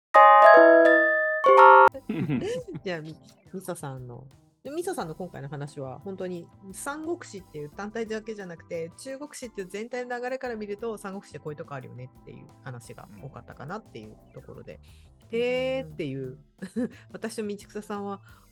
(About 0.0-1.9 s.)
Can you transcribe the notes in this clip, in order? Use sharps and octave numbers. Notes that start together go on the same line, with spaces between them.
C#5 D#5 G#5 C6 D#6 A#6
D#5 E5 G#6
E4 B4
D#5 A6
G4 C5 C#6
A5 A#5 C#6 D6 E6 F6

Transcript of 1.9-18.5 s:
じゃあ、みみそさんの、でみそさんの今回の話は、本当に三国志っていう単体だけじゃなくて、中国史っていう全体の流れから見ると、三国志ってこういうとこあるよねっていう話が多かったかなっていうところで、へーっていう、私と道草さんは、